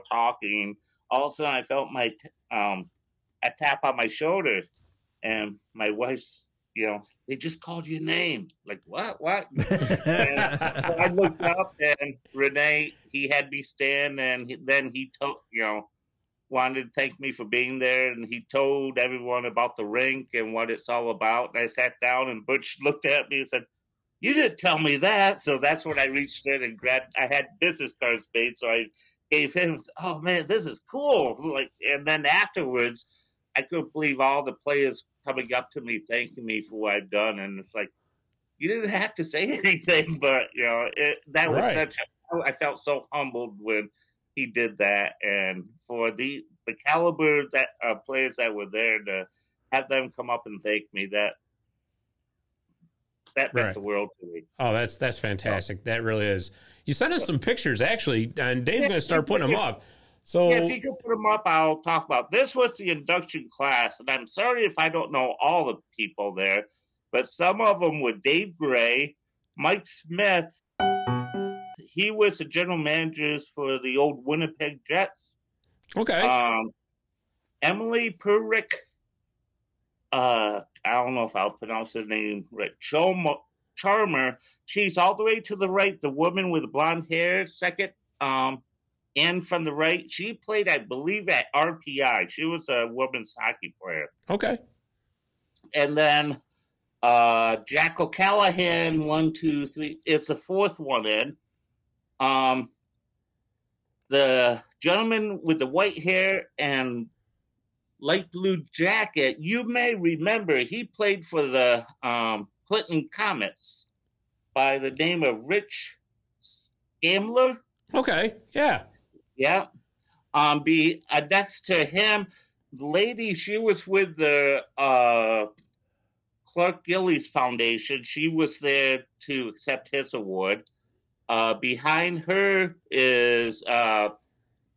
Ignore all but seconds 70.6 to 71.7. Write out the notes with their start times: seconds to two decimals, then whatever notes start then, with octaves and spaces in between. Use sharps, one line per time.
70.80 G3 F#5
71.07 B2
71.34 G3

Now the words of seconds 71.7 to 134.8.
He was the general manager for the old Winnipeg Jets. okay, Um, Emily Purick. Uh, I don't know if I'll pronounce her name right. Choma, Charmer. She's all the way to the right. The woman with the blonde hair, second. Um, and from the right, she played, I believe, at RPI. She was a women's hockey player. okay, And then uh, Jack O'Callahan, one, two, three, is the fourth one in. Um, the gentleman with the white hair and light blue jacket, you may remember he played for the um, Clinton Comets by the name of Rich Scamler. okay, yeah, Yeah. Um, be uh, next to him, lady, she was with the uh, Clark Gillies Foundation. She was there to accept his award. Uh, behind her is uh,